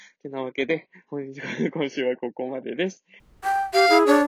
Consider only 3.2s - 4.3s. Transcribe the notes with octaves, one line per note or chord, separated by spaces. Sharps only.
G5
G4 F5
E4 G#4
D4 C#5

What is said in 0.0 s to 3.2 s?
てなわけで、本日今週はここまでです。